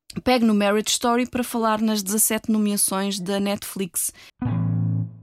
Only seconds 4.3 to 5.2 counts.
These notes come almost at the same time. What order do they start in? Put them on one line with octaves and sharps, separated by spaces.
B3 A2 C#4 E3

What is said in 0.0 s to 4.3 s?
Pegue no Marriage Story para falar nas 17 nomeações da Netflix,